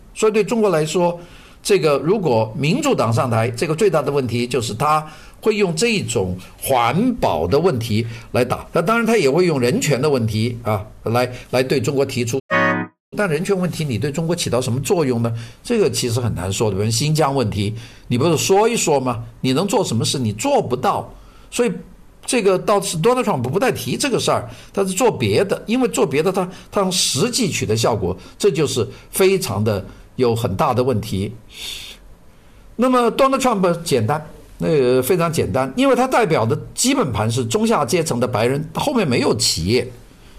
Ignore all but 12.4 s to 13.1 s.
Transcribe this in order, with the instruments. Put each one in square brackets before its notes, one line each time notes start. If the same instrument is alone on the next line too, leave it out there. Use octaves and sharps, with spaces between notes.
[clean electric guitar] G#2 F3 G#3 B3 D#4 [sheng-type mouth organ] C#5 D#5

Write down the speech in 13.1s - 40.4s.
但人权问题，你对中国起到什么作用呢？这个其实很难说的。比如新疆问题，你不是说一说吗？你能做什么事？你做不到。所以 这个倒是 Donald Trump 不再提这个事儿，他是做别的，因为做别的他他用实际取得效果，这就是非常的有很大的问题。那么，Donald Trump 简单，那个非常简单，因为他代表的基本盘是中下阶层的白人，后面没有企业，